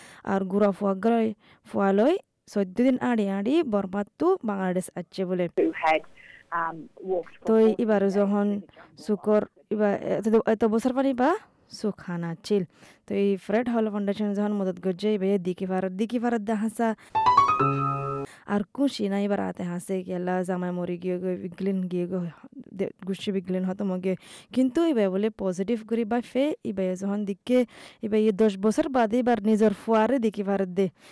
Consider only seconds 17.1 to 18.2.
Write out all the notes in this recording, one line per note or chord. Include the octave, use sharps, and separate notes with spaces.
A5
B5
C#6
D#6
C#3 E6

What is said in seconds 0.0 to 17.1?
আর গুড়া ফুয়া গলাই ফুয়ালই চোদ্দ দিন আড়ি আড়ি বর্মাতো বাংলাদেশ আছে বলে। Um, তো for 40 এবারে যখন through এত- এত বছর পানি বা সুখানা চিল তো এই ফ্রেড হল ফাউন্ডেশন যখন মদত করছে এবার দিকি ফারত দিকি ফারত দা হাসা